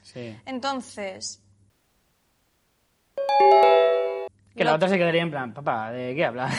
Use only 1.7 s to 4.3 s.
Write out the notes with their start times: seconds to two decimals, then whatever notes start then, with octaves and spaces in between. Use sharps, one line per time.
3.18 C#5
3.29 G#5
3.40 G4
3.52 E5
3.63 B4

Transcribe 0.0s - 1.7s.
Sí. Entonces...